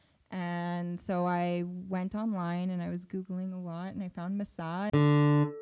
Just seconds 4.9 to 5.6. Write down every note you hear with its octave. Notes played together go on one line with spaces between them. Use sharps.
D3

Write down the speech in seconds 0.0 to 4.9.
And so I went online and I was Googling a lot and I found Masa.